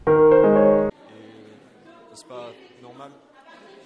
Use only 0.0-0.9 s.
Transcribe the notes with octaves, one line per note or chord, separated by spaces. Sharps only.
D#3 A#4
C5
G#3
C#5